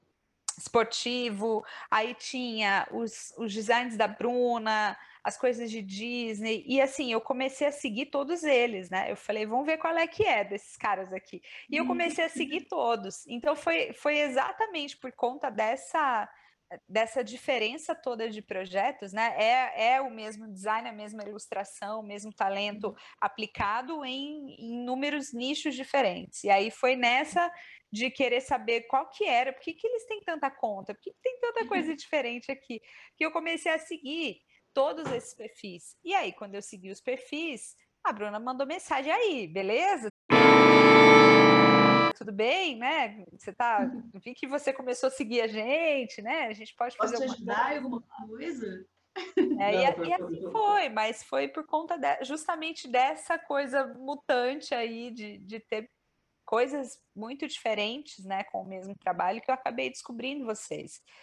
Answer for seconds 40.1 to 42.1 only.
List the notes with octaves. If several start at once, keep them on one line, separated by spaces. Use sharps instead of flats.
C3 A#3 D#4 E4 A4 D5 B5